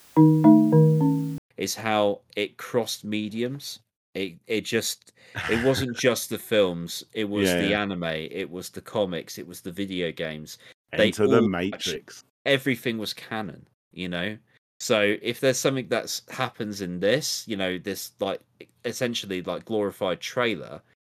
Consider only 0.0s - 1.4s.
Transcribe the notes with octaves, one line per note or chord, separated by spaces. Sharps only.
D#3 D#4
A3 D#4
D#3
C#4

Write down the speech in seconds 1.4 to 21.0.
is how it crossed mediums. It it just it wasn't just the films, it was Yeah, the yeah. anime, it was the comics, it was the video games. They Enter the Matrix. Everything was canon, you know. So if there's something that happens in this, you know, this like essentially like glorified trailer,